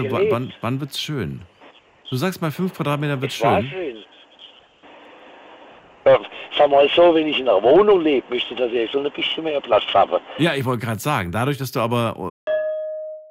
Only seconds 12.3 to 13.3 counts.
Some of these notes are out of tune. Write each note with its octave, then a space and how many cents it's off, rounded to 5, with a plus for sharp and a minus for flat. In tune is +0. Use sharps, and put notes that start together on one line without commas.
D#5 +0